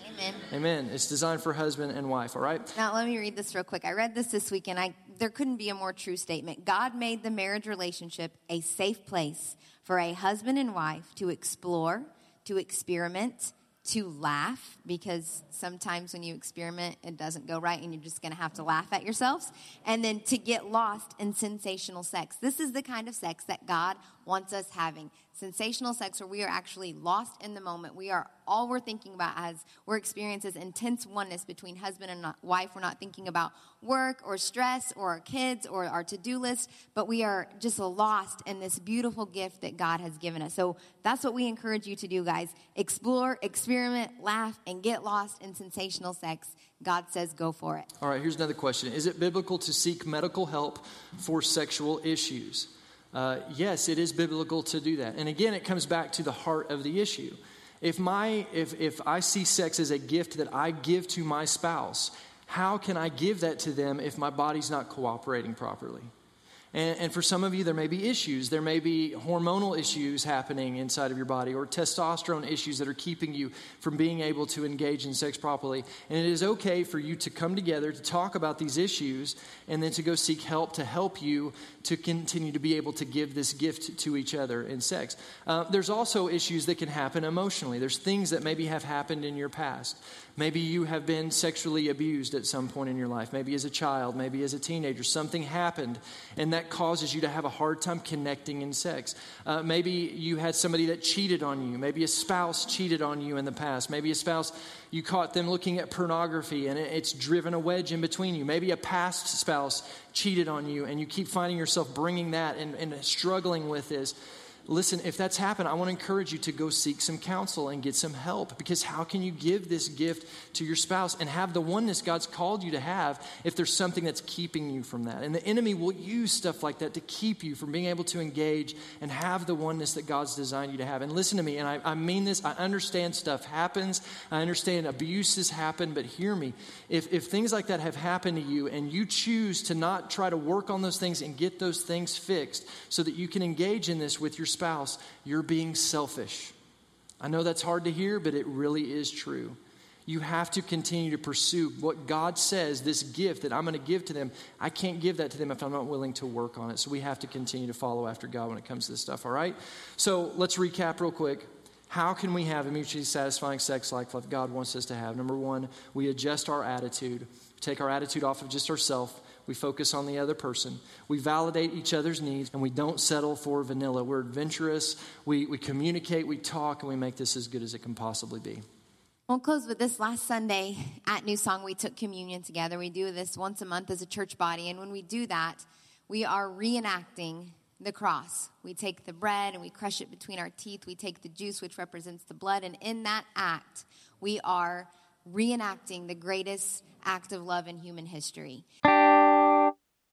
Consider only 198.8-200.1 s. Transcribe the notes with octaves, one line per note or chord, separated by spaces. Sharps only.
D4 G4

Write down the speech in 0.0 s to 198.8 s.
Amen. Amen. It's designed for husband and wife, all right? Now, let me read this real quick. I read this this week, and I, there couldn't be a more true statement. God made the marriage relationship a safe place for a husband and wife to explore, to experiment, to laugh because sometimes when you experiment, it doesn't go right and you're just going to have to laugh at yourselves. And then to get lost in sensational sex. This is the kind of sex that God wants us having. Sensational sex where we are actually lost in the moment. We are all we're thinking about as we're experiencing intense oneness between husband and wife. We're not thinking about work or stress or our kids or our to-do list, but we are just lost in this beautiful gift that God has given us. So that's what we encourage you to do, guys. Explore, experiment, laugh, and get lost in sensational sex. God says go for it. All right, here's another question. Is it biblical to seek medical help for sexual issues? Uh, yes, it is biblical to do that. And again, it comes back to the heart of the issue. If, my, if, if I see sex as a gift that I give to my spouse, how can I give that to them if my body's not cooperating properly? And, and, for some of you, there may be issues. There may be hormonal issues happening inside of your body or testosterone issues that are keeping you from being able to engage in sex properly. And it is okay for you to come together to talk about these issues and then to go seek help to help you to continue to be able to give this gift to each other in sex. Uh, there's also issues that can happen emotionally. There's things that maybe have happened in your past. Maybe you have been sexually abused at some point in your life, maybe as a child, maybe as a teenager. Something happened, and that causes you to have a hard time connecting in sex. Uh, maybe you had somebody that cheated on you. Maybe a spouse cheated on you in the past. Maybe a spouse, you caught them looking at pornography and it's driven a wedge in between you. Maybe a past spouse cheated on you and you keep finding yourself bringing that and, and struggling with this listen, if that's happened, I want to encourage you to go seek some counsel and get some help because how can you give this gift to your spouse and have the oneness God's called you to have if there's something that's keeping you from that? And the enemy will use stuff like that to keep you from being able to engage and have the oneness that God's designed you to have. And listen to me, and I, I mean this, I understand stuff happens, I understand abuses happen, but hear me. If, if things like that have happened to you and you choose to not try to work on those things and get those things fixed so that you can engage in this with your spouse, you're being selfish. I know that's hard to hear, but it really is true. You have to continue to pursue what God says, this gift that I'm going to give to them. I can't give that to them if I'm not willing to work on it. So we have to continue to follow after God when it comes to this stuff, all right? So let's recap real quick. How can we have a mutually satisfying sex life like God wants us to have? Number one, we adjust our attitude. Take our attitude off of just ourselves we focus on the other person. We validate each other's needs, and we don't settle for vanilla. We're adventurous. We, we communicate, we talk, and we make this as good as it can possibly be. We'll close with this last Sunday at New Song. We took communion together. We do this once a month as a church body. And when we do that, we are reenacting the cross. We take the bread and we crush it between our teeth. We take the juice, which represents the blood. And in that act, we are reenacting the greatest act of love in human history.